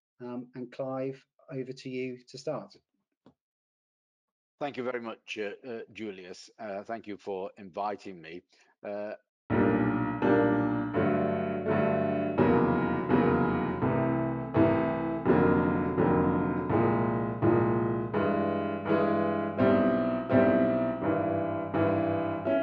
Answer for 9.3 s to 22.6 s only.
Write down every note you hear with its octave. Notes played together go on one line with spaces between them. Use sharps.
B1 A#2 G3 A#3 D4
B1 A#2 G3 A#3 D4
G2 D3 F#3 A3
G2 D3 F#3 A3
F1 E2 C#3 F#3 A#3
F1 E2 C#3 F#3 A#3
C2 C3 E3 A3
C2 C3 E3 A3
F1 F2 D3 F#3 A#3
F1 F2 D3 F#3 A#3
C2 A#2 F3 G#3
C2 A#2 F3 G#3
G2 E3 G#3
G2 E3 G#3
B1 B2 G3 C4 E4
B1 B2 G3 C4 E4
G#1 G2 E3
G#1 G2 E3
C#4 E4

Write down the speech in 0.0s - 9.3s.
Um, and Clive, over to you to start. Thank you very much, uh, uh, Julius. Uh, thank you for inviting me. Uh,